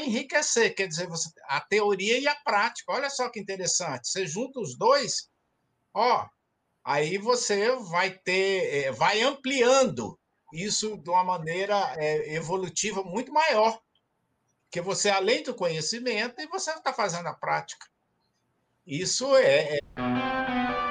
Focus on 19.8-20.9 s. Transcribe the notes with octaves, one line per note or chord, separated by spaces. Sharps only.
B2
C4
B3
D5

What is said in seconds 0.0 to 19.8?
enriquecer, quer dizer, você, a teoria e a prática. Olha só que interessante, você junta os dois, ó, aí você vai ter, é, vai ampliando isso de uma maneira é, evolutiva muito maior. Porque você, além do conhecimento, e você está fazendo a prática. Isso é,